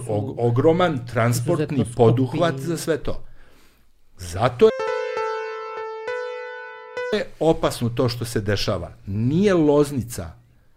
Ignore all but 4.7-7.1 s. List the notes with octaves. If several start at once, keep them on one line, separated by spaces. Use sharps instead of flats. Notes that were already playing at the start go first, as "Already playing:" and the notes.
Already playing: C5
A4
B4
A4
A4
B4
B4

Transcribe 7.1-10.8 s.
je opasno to što se dešava. Nije loznica,